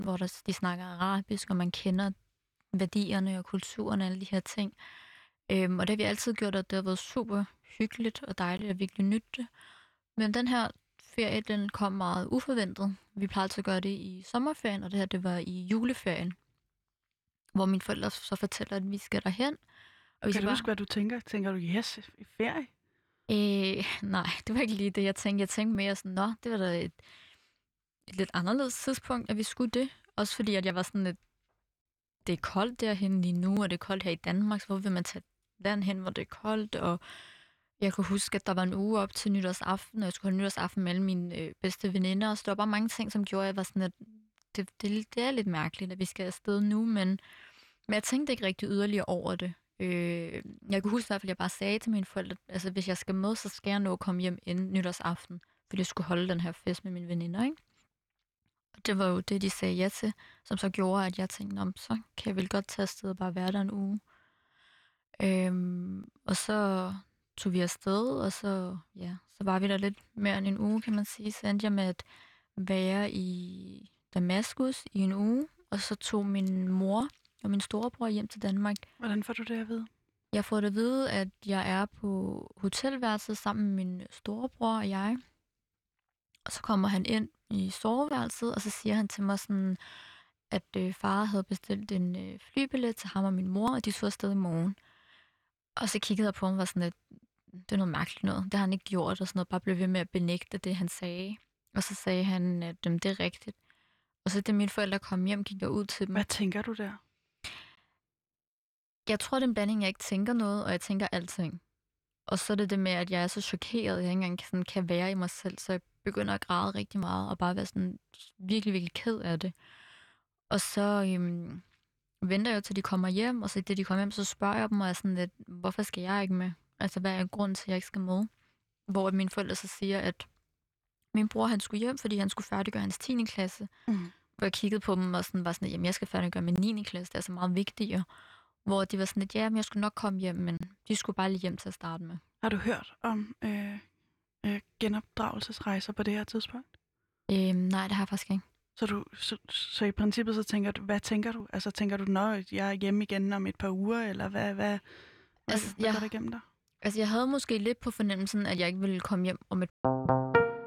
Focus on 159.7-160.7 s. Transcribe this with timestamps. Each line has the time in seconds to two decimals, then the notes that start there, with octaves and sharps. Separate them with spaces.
159.85 C3
160.09 C3
160.34 A#3 A#4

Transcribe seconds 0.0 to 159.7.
hvor der, de snakker arabisk, og man kender værdierne og kulturen og alle de her ting. Øhm, og det har vi altid gjort, og det har været super hyggeligt og dejligt at virkelig nytte det. Men den her ferie, den kom meget uforventet. Vi plejede altid at gøre det i sommerferien, og det her, det var i juleferien. Hvor mine forældre så fortæller, at vi skal derhen. Og vi Kan du bare... huske, hvad du tænker? Tænker du, yes, i ferie? Øh, nej, det var ikke lige det, jeg tænkte. Jeg tænkte mere sådan, nå, det var da et, et lidt anderledes tidspunkt, at vi skulle det. Også fordi, at jeg var sådan lidt, det er koldt derhen lige nu, og det er koldt her i Danmark, så hvor vil man tage land hen, hvor det er koldt, og jeg kunne huske, at der var en uge op til nytårsaften, og jeg skulle holde nytårsaften med alle mine øh, bedste veninder, så der var bare mange ting, som gjorde, at jeg var sådan, at det, det, det er lidt mærkeligt, at vi skal afsted nu, men, men jeg tænkte ikke rigtig yderligere over det. Øh, jeg kunne huske i hvert fald, at jeg bare sagde til mine forældre, altså hvis jeg skal med, så skal jeg nå at komme hjem inden nytårsaften, fordi jeg skulle holde den her fest med mine veninder, ikke? Og det var jo det, de sagde ja til, som så gjorde, at jeg tænkte, Nå, så kan jeg vel godt tage afsted og bare være der en uge. Øhm, og så tog vi afsted, og så, ja, så var vi der lidt mere end en uge, kan man sige. Så endte jeg med at være i Damaskus i en uge, og så tog min mor og min storebror hjem til Danmark. Hvordan får du det at vide? Jeg får det at vide, at jeg er på hotelværelset sammen med min storebror og jeg. Og så kommer han ind i soveværelset, og så siger han til mig sådan, at øh, far havde bestilt en øh, flybillet til ham og min mor, og de tog afsted i morgen. Og så kiggede jeg på ham og var sådan, at det er noget mærkeligt noget. Det har han ikke gjort, og sådan noget. Bare blev ved med at benægte det, han sagde. Og så sagde han, at det er rigtigt. Og så da mine forældre kom hjem, gik jeg ud til dem. Hvad tænker du der? Jeg tror, det er en blanding, jeg ikke tænker noget, og jeg tænker alting. Og så er det det med, at jeg er så chokeret, at jeg ikke engang sådan, kan være i mig selv, så jeg begynder at græde rigtig meget, og bare være sådan virkelig, virkelig ked af det. Og så øhm, venter jeg til de kommer hjem, og så det de kommer hjem, så spørger jeg dem, og jeg sådan lidt, hvorfor skal jeg ikke med? Altså, hvad er grunden til, at jeg ikke skal med? Hvor mine forældre så siger, at min bror han skulle hjem, fordi han skulle færdiggøre hans 10. klasse. Mm. Hvor jeg kiggede på dem og sådan, var sådan, at jamen, jeg skal færdiggøre min 9. klasse, det er så meget vigtigere. Hvor de var sådan, at ja, men jeg skulle nok komme hjem, men de skulle bare lige hjem til at starte med. Har du hørt om øh, øh, genopdragelsesrejser på det her tidspunkt? Øhm, nej, det har jeg faktisk ikke. Så, du, så, så i princippet så tænker du, hvad tænker du? Altså tænker du, når jeg er hjemme igen om et par uger, eller hvad, hvad, altså, hvad, hvad går der igennem dig? Altså, jeg havde måske lidt på fornemmelsen, at jeg ikke ville komme hjem om et